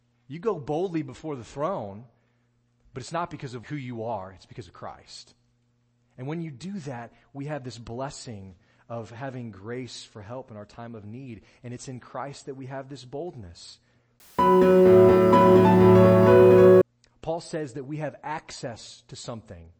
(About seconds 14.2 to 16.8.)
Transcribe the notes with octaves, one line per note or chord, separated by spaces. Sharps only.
F#3 B5
F#3
A2
A2
F#3 B5
F#3
A5
A2
C#5
A2
C#5
F#3 B4
F#3
C#5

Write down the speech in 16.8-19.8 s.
Paul says that we have access to something.